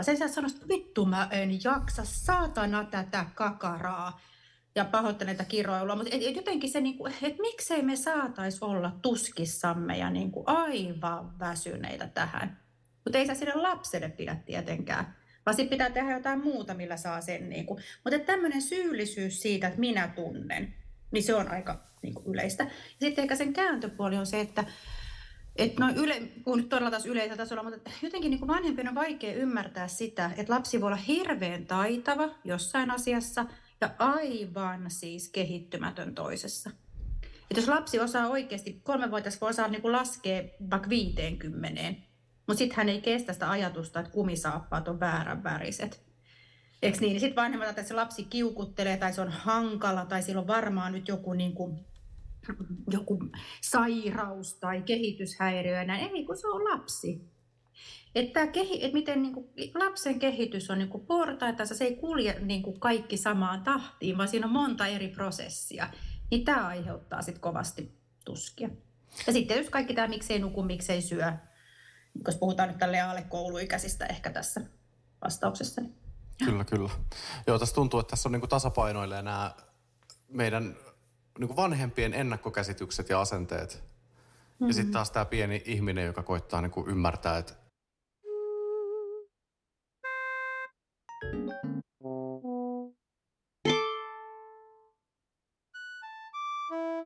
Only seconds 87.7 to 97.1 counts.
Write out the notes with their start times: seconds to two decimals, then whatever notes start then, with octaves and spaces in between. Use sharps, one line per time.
88.25 G#4
90.04 C5
91.09 A#5
91.21 G#1 E2 C3 A4 G#6
91.33 G3 A#3 B3 C#4 D4 G#4
91.48 C#5 G5 G6
91.63 D3 G#3 A#3 C4 C#4
92.03 C3
92.43 B3
93.65 A4 C6 D6
95.74 F#6
96.03 A5
96.34 D6
96.70 E4